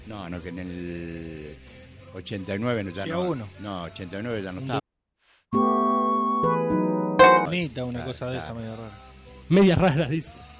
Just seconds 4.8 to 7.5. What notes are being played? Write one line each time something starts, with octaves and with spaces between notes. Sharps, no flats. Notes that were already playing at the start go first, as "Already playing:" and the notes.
A3 B3 G4 C#6
E3 G#4 B4
F#3 D#4
E4 F#4 A#4 C5 F#5 G#5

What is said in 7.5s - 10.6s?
Dunita, una Claro, cosa de esa medio rara. Media rara, dice.